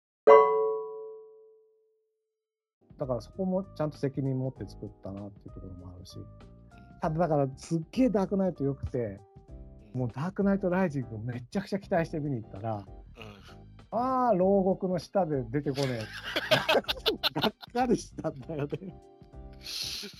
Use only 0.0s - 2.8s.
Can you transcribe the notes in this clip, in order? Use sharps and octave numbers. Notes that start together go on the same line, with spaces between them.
A4 C#5 F#5 B5 C#6